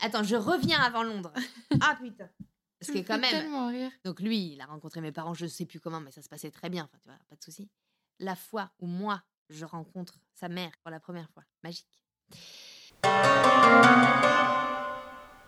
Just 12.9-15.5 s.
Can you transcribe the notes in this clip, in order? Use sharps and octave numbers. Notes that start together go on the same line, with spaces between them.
G3 A3
C#4 D#4
C4 D4
A#3 C4
B3 C#4
B3 C#4
C4 D4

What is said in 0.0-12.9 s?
Attends, je reviens avant Londres. Ah putain. Parce que quand même. tellement rire. Donc lui, il a rencontré mes parents, je sais plus comment, mais ça se passait très bien. Enfin, tu vois, pas de souci. La fois où moi, je rencontre sa mère pour la première fois, magique.